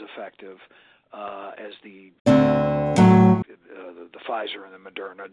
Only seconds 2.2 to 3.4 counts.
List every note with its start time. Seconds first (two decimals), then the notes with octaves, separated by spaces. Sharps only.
2.26 D2 D3 C4 D5
2.97 A2 F#3 A3